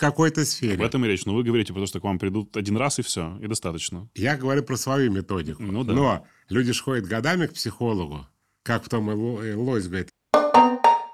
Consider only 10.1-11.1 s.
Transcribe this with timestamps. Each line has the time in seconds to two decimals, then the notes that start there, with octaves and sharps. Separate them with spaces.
10.34 D4
10.54 B3 C4 A#5
10.84 A#5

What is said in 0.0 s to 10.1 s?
какой-то сфере. В этом и речь. Но вы говорите, потому что к вам придут один раз и все, и достаточно. Я говорю про свою методику. Ну да. Но люди ж ходят годами к психологу. Как в том и Лось говорит,